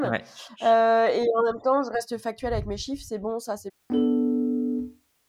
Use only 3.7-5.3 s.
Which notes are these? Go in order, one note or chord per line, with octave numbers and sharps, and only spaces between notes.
B3 D4 A4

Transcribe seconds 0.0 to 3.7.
Ouais. Euh, et en même temps, je reste factuel avec mes chiffres, c'est bon, ça c'est